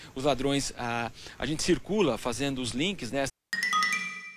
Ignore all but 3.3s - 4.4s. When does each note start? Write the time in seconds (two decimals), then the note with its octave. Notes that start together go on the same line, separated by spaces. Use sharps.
3.53 A#6
3.63 B6
3.73 D#6
3.83 B6
3.93 D7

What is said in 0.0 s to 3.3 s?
os ladrões, a, a gente circula fazendo os links, né?